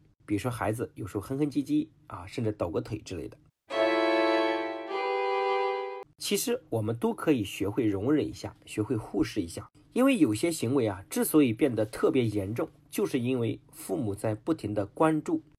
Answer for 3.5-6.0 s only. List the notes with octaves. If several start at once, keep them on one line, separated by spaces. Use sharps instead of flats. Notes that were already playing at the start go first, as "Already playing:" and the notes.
E4 F4 G4 A4 C#5 E5
G4 G#4 B4